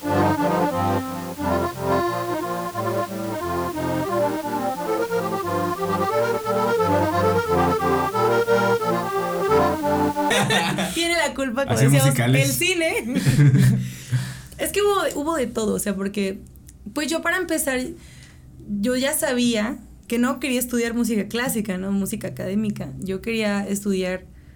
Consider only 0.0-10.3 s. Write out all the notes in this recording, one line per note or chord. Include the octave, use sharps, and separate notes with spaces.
G2 D3 F3 D4
F4
D#4
G2 D3 F3 D4
D#4
D4
G2 F3 C4
G2 F3
F2 C3 G3 D4
F4
F4
F2 C3 G3
F4
A#2 F3
D#4
A#2 F3 F4
A2 G3 F4
F4
F4
A2 G3
D#4
F2 C3 F3 F4
F2 C3 F3 D#4
G4
A#2 G3 F4
D4
D#4
A#2 G3 D4
C4
A2 F3 D4
A4
A#4
A2 F3 A#4
G4
G4
G2 F3 F4
G2 F3 G4
G4
G4
A#2 G3 A4
A#4
A4
A#2 G3 A4
A4
A#4
G2 F3 A4
D4
D#4
G2 F3 F4
A4
A#4
F2 D3 F3 A4
G4
A4
F2 D3 F3 G4
A#2 G3 A4
A#4
A#2 G3 A#4
A#2 A4
F3
F4
G4
A#2 F3
G4
F2 D3 G3 A4
F4
D#4
F2 D3 G3 D4
G3 D4